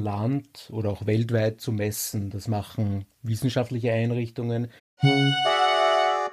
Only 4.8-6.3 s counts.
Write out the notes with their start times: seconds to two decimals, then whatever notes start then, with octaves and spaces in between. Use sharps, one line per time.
5.03 C#3 F#5
5.45 F#4 G#4 D5 E5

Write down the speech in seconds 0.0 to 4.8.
Land oder auch weltweit zu messen. Das machen wissenschaftliche Einrichtungen,